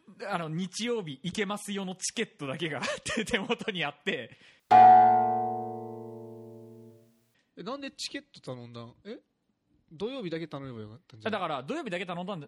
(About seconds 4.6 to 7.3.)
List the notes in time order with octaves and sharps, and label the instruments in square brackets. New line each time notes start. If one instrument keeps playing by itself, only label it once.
[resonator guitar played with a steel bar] A#2 A3 F#5 G#5